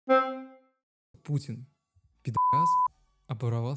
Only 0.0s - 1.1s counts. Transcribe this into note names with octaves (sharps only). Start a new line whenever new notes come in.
C4